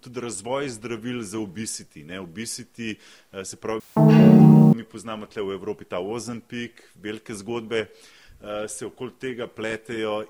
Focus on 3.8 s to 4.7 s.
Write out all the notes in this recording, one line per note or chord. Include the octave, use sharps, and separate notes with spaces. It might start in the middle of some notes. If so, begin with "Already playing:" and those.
D#3 A3
F#3 A#3 D#4
D#3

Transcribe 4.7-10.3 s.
mi poznamo tle v Evropi ta Ozempik, velike zgodbe uh, se okoli tega pletejo